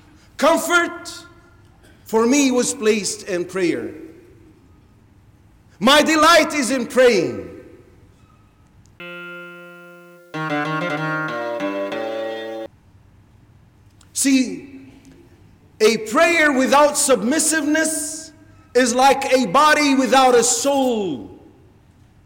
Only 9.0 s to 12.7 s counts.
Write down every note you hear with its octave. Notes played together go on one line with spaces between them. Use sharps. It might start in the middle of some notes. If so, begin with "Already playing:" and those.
Already playing: F3
D#3
D3
D#3
F3
D3
D#3
A#2
G2
A2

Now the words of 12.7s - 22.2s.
See, a prayer without submissiveness is like a body without a soul.